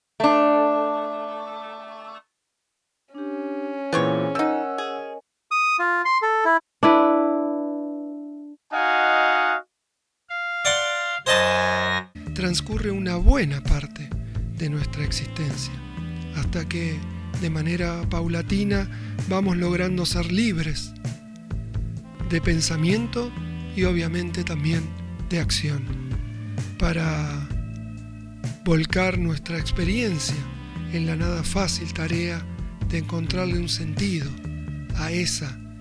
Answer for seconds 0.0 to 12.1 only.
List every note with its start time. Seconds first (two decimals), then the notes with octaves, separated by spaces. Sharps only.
0.20 A3 D4
3.15 C#4 D4 G4
3.93 A#2 E3 B3 C4 E4 G#4 C#5
4.35 F3 D#4 A#4 D#5 F#5 G#5 E6
4.78 G#4
5.51 D#6
5.79 F4
6.05 C6
6.22 A4
6.45 E4
6.83 D4 E4 B4
8.73 D#4 F#4 D#5 F5 F#5 G#5
10.29 F5
10.65 D5 F#5 C6
11.26 F#2 C5 D#5 G#5 A5 A#6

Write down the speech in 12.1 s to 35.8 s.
transcurre una buena parte de nuestra existencia, hasta que de manera paulatina vamos logrando ser libres de pensamiento y obviamente también de acción para volcar nuestra experiencia en la nada fácil tarea de encontrarle un sentido a esa